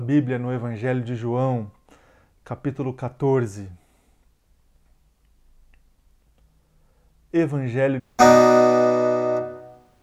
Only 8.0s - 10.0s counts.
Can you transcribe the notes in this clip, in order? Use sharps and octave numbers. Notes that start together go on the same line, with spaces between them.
B2 B3 D4 D#4